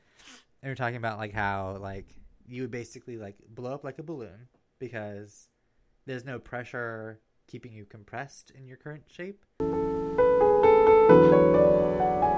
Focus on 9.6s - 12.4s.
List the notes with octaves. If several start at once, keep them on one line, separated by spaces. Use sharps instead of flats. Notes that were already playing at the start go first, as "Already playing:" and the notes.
Already playing: F#2 E3 A4
A4
B4
G#4
A4
A4
E2 D3 F#3 B4
C#5
D5
F#5
G#5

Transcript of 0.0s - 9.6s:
We're talking about like how like you would basically like blow up like a balloon because there's no pressure keeping you compressed in your current shape.